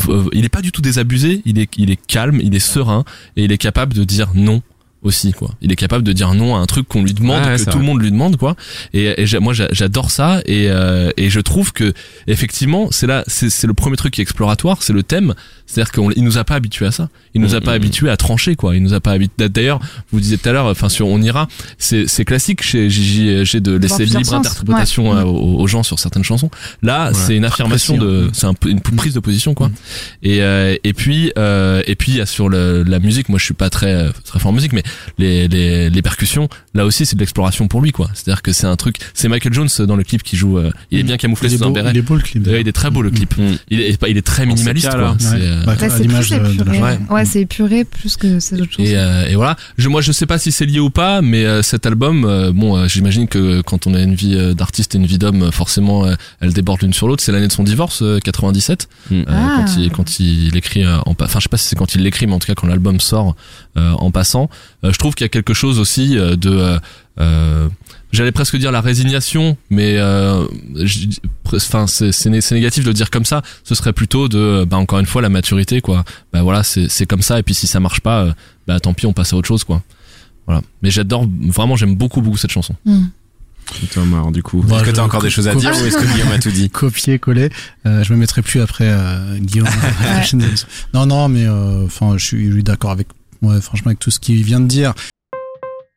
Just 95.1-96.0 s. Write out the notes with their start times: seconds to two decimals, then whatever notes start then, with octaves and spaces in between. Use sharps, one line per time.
95.33 C5
95.63 C5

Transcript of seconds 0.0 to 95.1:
il est pas du tout désabusé. Il est, il est calme, il est serein et il est capable de dire non aussi quoi. Il est capable de dire non à un truc qu'on lui demande, ouais, que tout vrai. le monde lui demande quoi. Et, et moi j'a- j'adore ça et, euh, et je trouve que effectivement c'est là, c'est c'est le premier truc qui est exploratoire, c'est le thème. C'est-à-dire qu'il nous a pas habitués à ça. Il nous a Mhm. pas habitués à trancher quoi. Il nous a pas habitués. D'ailleurs, vous disiez tout à l'heure, enfin sur on ira, c'est c'est classique chez JJG de laisser libre sens, interprétation ouais. aux, aux gens sur certaines chansons. Là, Ouais. c'est une affirmation précis, de, c'est un peu une prise de position quoi. Et euh, et puis euh, et puis il y a sur le, la musique, moi je suis pas très très fort en musique, mais les, les, les percussions. Là aussi, c'est de l'exploration pour lui, quoi. C'est-à-dire que c'est un truc. C'est Michael Jones dans le clip qui joue. euh, il est bien camouflé il est sous un béret. il est beau le clip. Ouais, il est très beau le clip. Mm. Il est, il est très minimaliste, quoi. C'est, euh, Bah, c'est l'image plus de. Ouais, c'est épuré plus que ces autres choses. Et, euh, et voilà. Je, moi, je sais pas si c'est lié ou pas, mais euh, cet album, euh, bon, euh, j'imagine que quand on a une vie euh, d'artiste et une vie d'homme, forcément, euh, elle déborde l'une sur l'autre. C'est l'année de son divorce, euh, 97, Mm. euh, Ah. quand il quand il écrit, en, enfin, je sais pas si c'est quand il l'écrit, mais en tout cas quand l'album sort en passant, euh, je trouve qu'il y a quelque chose aussi euh, de euh, euh, J'allais presque dire la résignation, mais euh, enfin c'est c'est né- c'est négatif de le dire comme ça. Ce serait plutôt de, bah encore une fois la maturité quoi. Bah voilà c'est c'est comme ça et puis si ça marche pas, euh, bah tant pis on passe à autre chose quoi. Voilà. Mais j'adore vraiment j'aime beaucoup beaucoup cette chanson. Et toi, Mar, du coup, Bah, est-ce que je- t'as encore des choses à dire ou est-ce que Guillaume a tout dit copier coller euh, je me mettrai plus après euh, Guillaume non non mais euh, enfin je suis je suis d'accord avec ouais franchement avec tout ce qu'il vient de dire